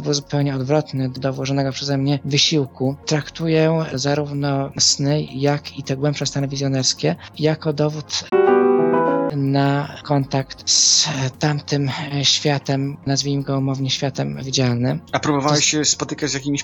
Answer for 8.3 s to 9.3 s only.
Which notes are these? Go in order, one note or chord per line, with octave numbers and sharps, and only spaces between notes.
G3 F#4
B3 G4
G3
E3
E3 B4
C#4